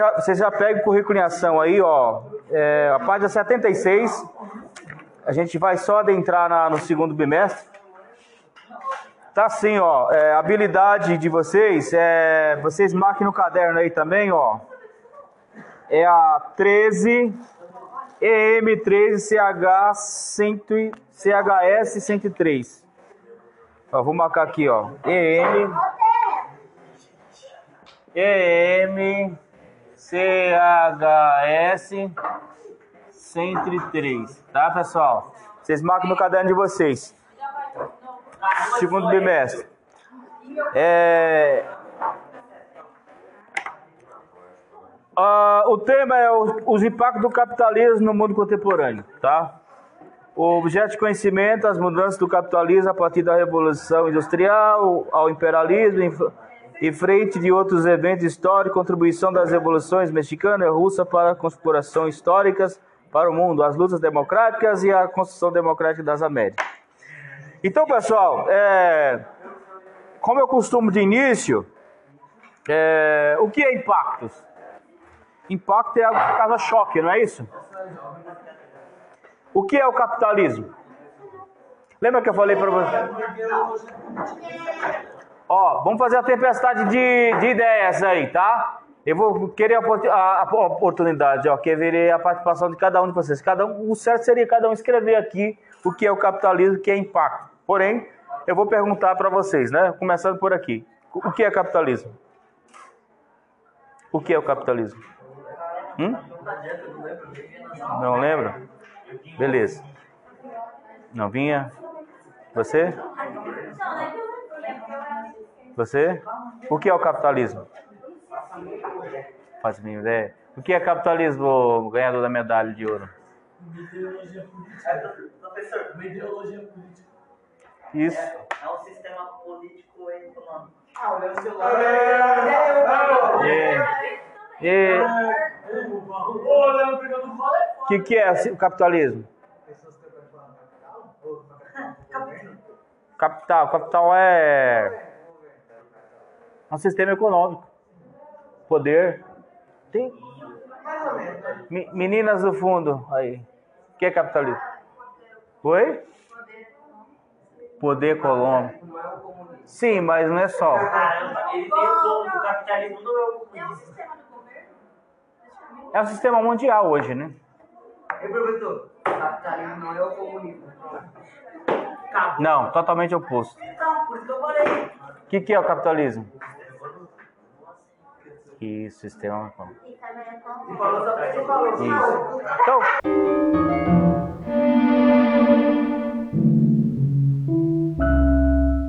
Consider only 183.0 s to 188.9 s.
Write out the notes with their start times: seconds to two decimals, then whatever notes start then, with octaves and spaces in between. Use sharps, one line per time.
183.04 D4 D#4 G4 G#4 C5
183.24 G#4 D5
183.53 E2 G#4 D#5 C#6 G#6
183.69 F5 C#7
183.85 E2 B2 F3 B3
184.45 A#3 B3 D4
186.33 D3 E3 F#3 A3 A#3
186.97 C#3
187.47 D#3 E4
187.98 C2 C#4 E5 E6 F#6